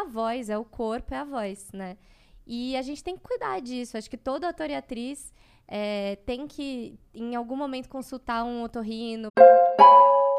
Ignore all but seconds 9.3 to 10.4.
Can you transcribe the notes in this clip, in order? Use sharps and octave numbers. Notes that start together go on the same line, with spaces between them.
C5 F5
C#5 G#5 B5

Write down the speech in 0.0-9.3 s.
voz, é o corpo, é a voz, né? E a gente tem que cuidar disso. Acho que todo ator e atriz é, tem que, em algum momento, consultar um otorrino